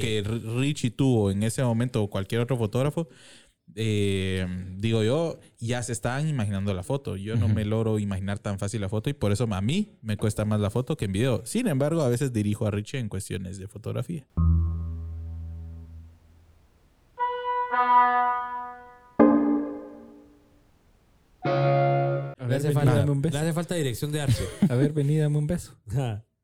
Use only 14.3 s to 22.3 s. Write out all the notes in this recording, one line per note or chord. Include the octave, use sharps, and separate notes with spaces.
E2
B4
B3
A#3 D4 G#4 C5
C#3 F4 G#4 C#5 F5